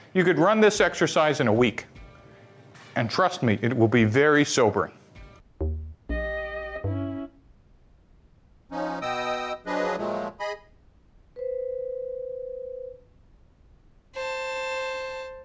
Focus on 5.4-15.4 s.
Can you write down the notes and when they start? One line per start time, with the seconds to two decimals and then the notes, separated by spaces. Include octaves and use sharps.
5.61 D#2
6.09 A#1 G4 D#5
6.84 G2 C#4 E4
8.72 F3 C#4 D#4
9.02 B2 B3 D#5 G5 D#6 E6
9.66 F3 F#3 D4 G#4 B4 D#5
9.98 A#2 F3 F#3 G#3 A3
10.40 G#4 D#5 B5
11.36 B4 C5
14.15 C5 A5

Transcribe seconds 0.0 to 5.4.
you could run this exercise in a week. And trust me, it will be very sobering.